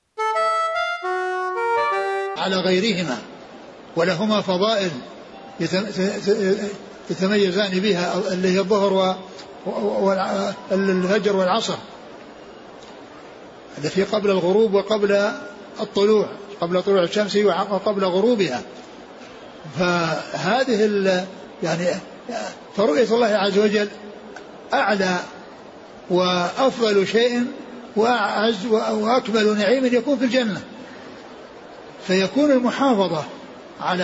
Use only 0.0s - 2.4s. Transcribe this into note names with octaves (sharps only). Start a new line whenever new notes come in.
A4
E5
F5
F#4
A#4
D5
G4